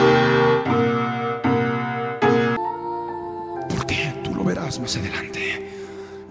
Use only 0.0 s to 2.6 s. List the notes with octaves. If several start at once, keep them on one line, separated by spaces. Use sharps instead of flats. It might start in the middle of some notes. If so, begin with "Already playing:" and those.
Already playing: F1 D#2 D#3 G4
C2 A#2
C2 A#2
C2 A#2 G#4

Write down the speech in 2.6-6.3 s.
Porque tú lo verás más adelante.